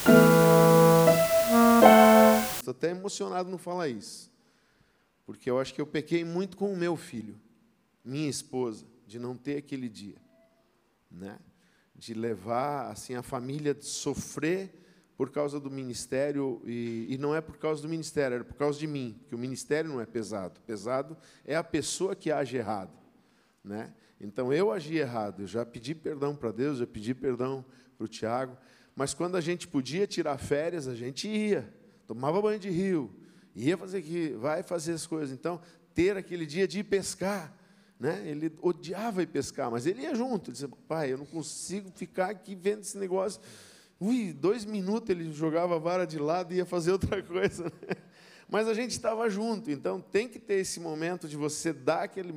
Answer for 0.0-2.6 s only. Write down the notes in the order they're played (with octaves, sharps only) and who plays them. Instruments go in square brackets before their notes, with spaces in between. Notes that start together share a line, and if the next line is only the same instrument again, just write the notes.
[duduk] E3 [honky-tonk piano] A3 B3 F6
[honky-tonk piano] E5
[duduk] A#3
[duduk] A3 [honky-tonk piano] C5 F#5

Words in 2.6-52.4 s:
Estou até emocionado no falar isso. Porque eu acho que eu pequei muito com o meu filho, minha esposa, de não ter aquele dia. Né? De levar assim a família a sofrer por causa do ministério, e, e não é por causa do ministério, era por causa de mim, porque o ministério não é pesado. Pesado é a pessoa que age errado. Né? Então eu agi errado, eu já pedi perdão para Deus, já pedi perdão para o Tiago, mas quando a gente podia tirar férias, a gente ia, tomava banho de rio, ia fazer aqui, vai fazer as coisas. Então, ter aquele dia de ir pescar, né? Ele odiava ir pescar, mas ele ia junto. Ele dizia, pai, eu não consigo ficar aqui vendo esse negócio. Ui, dois minutos ele jogava a vara de lado e ia fazer outra coisa. né? Mas a gente estava junto, então tem que ter esse momento de você dar aquele,